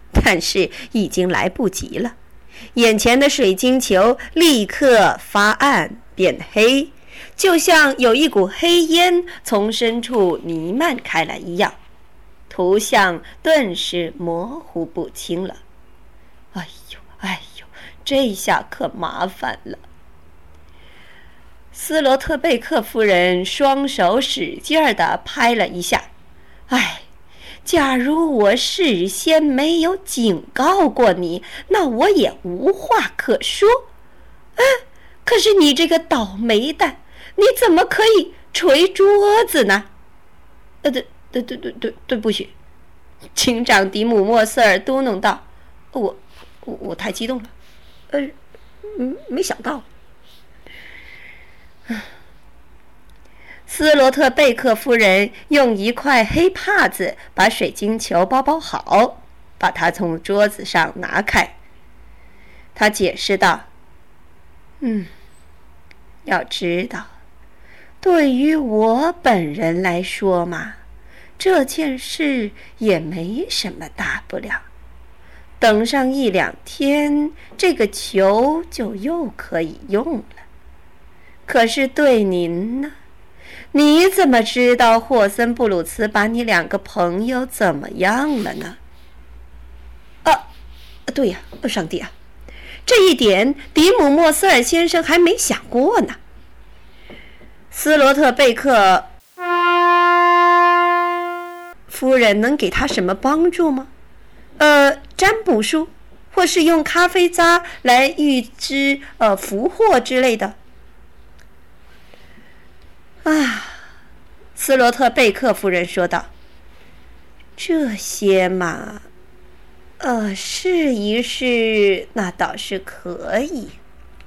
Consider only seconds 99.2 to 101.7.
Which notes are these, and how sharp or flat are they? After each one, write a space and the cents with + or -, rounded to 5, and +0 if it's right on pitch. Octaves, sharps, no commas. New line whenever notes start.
F4 +5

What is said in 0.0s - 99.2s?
但是已经来不及了，眼前的水晶球立刻发暗变黑。就像有一股黑烟从深处弥漫开来一样，图像顿时模糊不清了。哎呦，哎呦，这下可麻烦了！斯罗特贝克夫人双手使劲儿地拍了一下。哎，假如我事先没有警告过你，那我也无话可说。嗯，可是你这个倒霉蛋！你怎么可以捶桌子呢？呃，对对对对对，对不起，警长迪姆·莫瑟尔嘟囔道：“我我我太激动了，呃，没，没想到。”斯罗特贝克夫人用一块黑帕子把水晶球包包好，把它从桌子上拿开。他解释道：“嗯，要知道。”对于我本人来说嘛，这件事也没什么大不了。等上一两天，这个球就又可以用了。可是对您呢？你怎么知道霍森布鲁茨把你两个朋友怎么样了呢？啊，对呀，上帝啊，这一点迪姆·莫瑟尔先生还没想过呢。斯罗特贝克